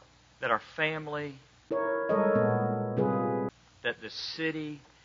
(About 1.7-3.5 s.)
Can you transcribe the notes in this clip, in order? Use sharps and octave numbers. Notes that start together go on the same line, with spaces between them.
E4 A#4 C#5
G3 G#3 A4 A#4 C#5 D#5
A#2 B3
C3 G3 F4 G#4 B4